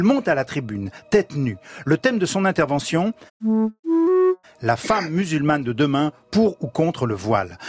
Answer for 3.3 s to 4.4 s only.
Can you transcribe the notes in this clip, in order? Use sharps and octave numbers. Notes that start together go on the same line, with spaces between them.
A3
E4
F#4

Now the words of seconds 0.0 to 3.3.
monte à la tribune, tête nue. Le thème de son intervention,